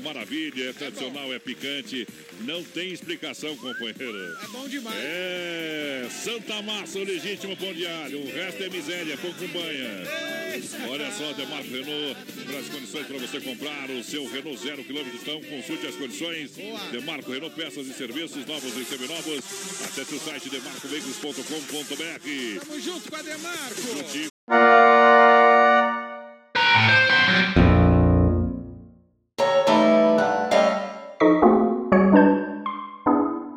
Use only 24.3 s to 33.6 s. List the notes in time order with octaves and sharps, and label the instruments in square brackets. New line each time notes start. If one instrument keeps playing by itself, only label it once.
[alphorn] A#3 [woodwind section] F4 [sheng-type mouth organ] D5 F#5 A#5
[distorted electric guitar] B4 A#5
A2
C5
B3 C5
F#3 G3
[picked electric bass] A#1 F2
[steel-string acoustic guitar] D#2 A4 C#5 A#5
E3 G3 A3 D#4 E4
G2 A3 F#5
G3 A3 C#4 A4 D#5 F5
[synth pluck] F3 D#4 A4 D#5 C#6 B6
A3 A#3 C4 F4 F#4 G#4
G3 F#4 G#4 C#5 C#7
G#3 D4 B4 A5 G6
C6
B3 D4 E4 G#4